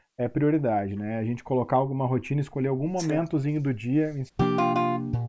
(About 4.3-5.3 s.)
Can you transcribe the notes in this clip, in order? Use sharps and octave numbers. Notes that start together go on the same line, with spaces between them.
C3 F3 A#3 D4 G4
F4
F4
A#2